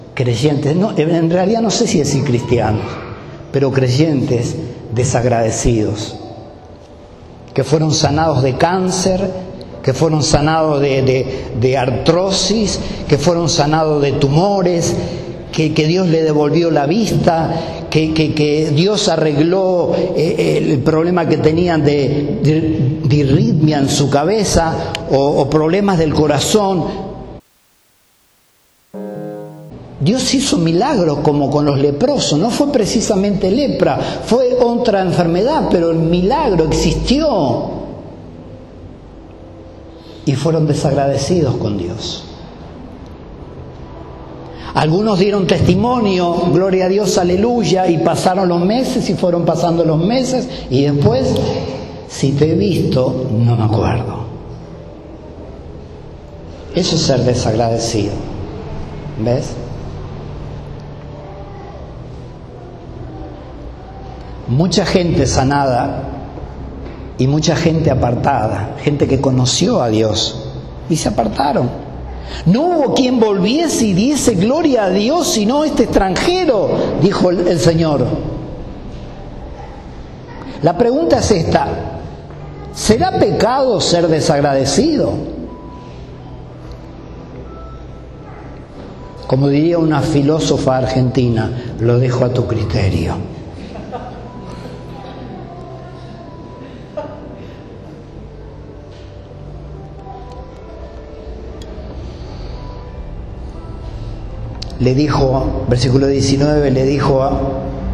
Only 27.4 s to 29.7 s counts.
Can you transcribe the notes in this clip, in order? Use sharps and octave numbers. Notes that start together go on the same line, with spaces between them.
G#2 G3
D#3